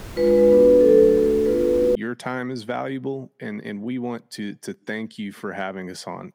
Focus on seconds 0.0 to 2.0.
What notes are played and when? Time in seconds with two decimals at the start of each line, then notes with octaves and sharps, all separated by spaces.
0.16 G#3 D4 F4 B4
0.27 B4
0.39 B4
0.48 B3 D4 F#4
0.81 F#3 A3 D4 A4
1.14 A3 D4 F#4
1.45 B3 D4 F4 B4
1.78 A3 C#4 F#4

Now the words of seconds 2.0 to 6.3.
your time is valuable, and and we want to to thank you for having us on.